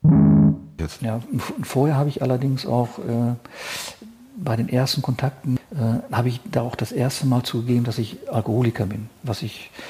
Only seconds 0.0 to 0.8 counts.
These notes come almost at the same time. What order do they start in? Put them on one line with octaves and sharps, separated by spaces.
D#3 F#3 C#4 G#3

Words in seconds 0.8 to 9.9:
jetzt. Ja, vorher habe ich allerdings auch äh, bei den ersten Kontakten äh, habe ich da auch das erste Mal zugegeben, dass ich Alkoholiker bin. Was ich,